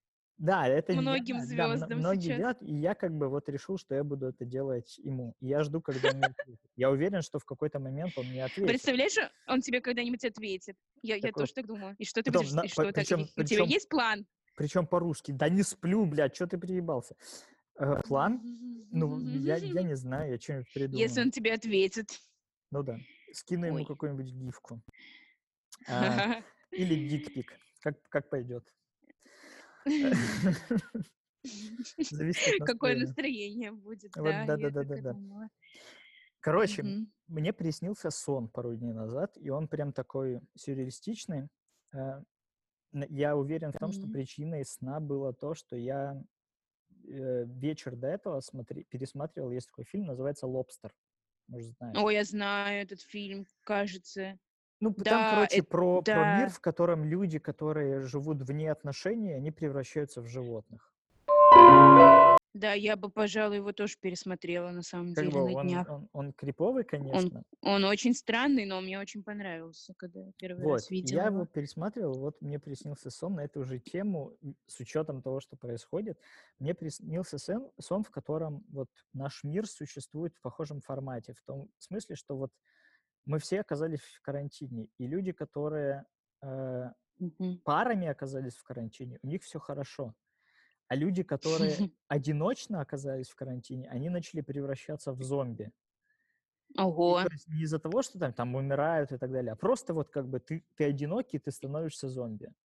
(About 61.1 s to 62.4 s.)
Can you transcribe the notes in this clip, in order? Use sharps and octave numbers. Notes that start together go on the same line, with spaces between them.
D5 C6
F4 B5
C#3
B4 E5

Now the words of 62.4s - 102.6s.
Да, я бы, пожалуй, его тоже пересмотрела на самом Как деле бы на он, днях. он, он криповый, конечно. Он очень странный, но мне очень понравился, когда я первый Вот, раз видела я его. пересматривал, вот мне приснился сон на эту же тему, с учетом того, что происходит. Мне приснился сон, сон, в котором вот наш мир существует в похожем формате, в том смысле, что вот мы все оказались в карантине, и люди, которые э, парами оказались в карантине, у них все хорошо. А люди, которые одиночно оказались в карантине, они начали превращаться в зомби. И Ого. то есть не из-за того, что там, там умирают и так далее, а просто вот как бы ты, ты одинокий, ты становишься зомби.